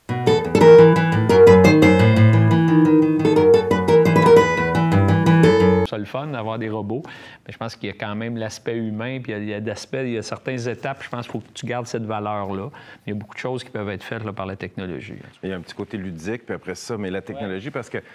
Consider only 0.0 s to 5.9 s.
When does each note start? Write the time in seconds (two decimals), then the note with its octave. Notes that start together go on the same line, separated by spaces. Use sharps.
0.09 B2
0.26 E2 A4
0.44 E2
0.55 A4
0.61 E3 A#4
0.78 E3
0.96 E3
1.12 A2
1.29 F#2 A#4
1.47 F#2 B4
1.64 D#3 C5
1.82 F#2 C5
1.99 A2
2.16 A2
2.33 E3
2.51 E3
2.68 D#3
2.85 D#3
3.02 D#3
3.19 D#3
3.25 A4
3.36 F#2 A#4
3.54 F#2 A4
3.71 F#2 B4
3.88 E3 A#4
4.05 E3 C5
4.16 B4
4.22 E2 A#4
4.36 E2 B4
4.57 E2
4.75 E3
4.92 G2
5.08 E3
5.26 E3
5.43 F#2 A4
5.60 F#2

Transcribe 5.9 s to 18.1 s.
ça le fun d'avoir des robots, mais je pense qu'il y a quand même l'aspect humain, puis il y a, d'aspects, il y a certaines étapes, je pense qu'il faut que tu gardes cette valeur-là. Il y a beaucoup de choses qui peuvent être faites là, par la technologie. Il y a un petit côté ludique, puis après ça, mais la technologie, parce que